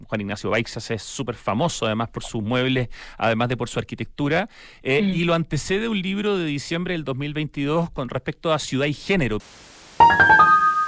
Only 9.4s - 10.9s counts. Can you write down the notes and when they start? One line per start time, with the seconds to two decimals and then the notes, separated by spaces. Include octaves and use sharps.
10.00 A#5
10.10 G#6
10.20 G6
10.29 A5
10.39 D#6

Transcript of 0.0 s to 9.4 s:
Juan Ignacio Baixas es súper famoso, además por sus muebles, además de por su arquitectura, eh, mm. y lo antecede un libro de diciembre del 2022 con respecto a ciudad y género,